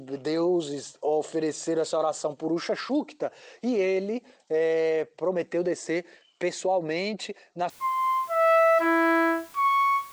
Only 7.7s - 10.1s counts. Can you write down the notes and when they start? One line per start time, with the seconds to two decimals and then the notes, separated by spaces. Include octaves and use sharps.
7.81 C6
8.30 E5
8.80 E4
9.57 C#6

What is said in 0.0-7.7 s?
deuses ofereceram essa oração por Usha Shukta e ele é, prometeu descer pessoalmente na